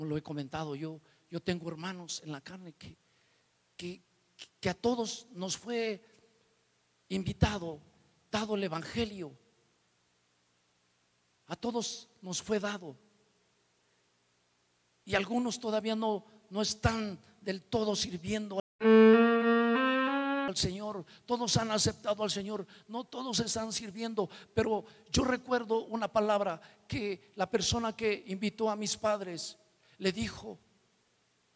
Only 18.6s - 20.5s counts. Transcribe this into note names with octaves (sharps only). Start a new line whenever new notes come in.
A3
A#3
A#3
C4
C#4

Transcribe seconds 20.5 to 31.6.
al Señor. Todos han aceptado al Señor. No todos están sirviendo. Pero yo recuerdo una palabra que la persona que invitó a mis padres le dijo,